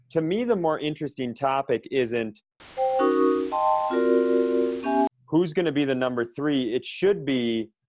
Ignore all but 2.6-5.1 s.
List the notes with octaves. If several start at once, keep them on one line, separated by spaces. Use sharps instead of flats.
C5 G5
C#4 D#4 F#4 A#4 C#6 D#6
D#5 G5 A5 C6
C4 F4 F#4 A#4 D5
B3 C#4 G4 E5 G#5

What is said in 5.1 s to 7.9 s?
who's going to be the number three. It should be